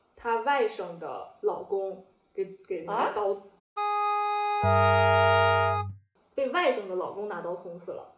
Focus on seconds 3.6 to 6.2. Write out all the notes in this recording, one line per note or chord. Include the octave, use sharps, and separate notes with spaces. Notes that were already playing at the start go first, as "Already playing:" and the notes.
G#4 D#6
G2 A#4 E5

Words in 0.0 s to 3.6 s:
她外甥的老公给给拿啊刀、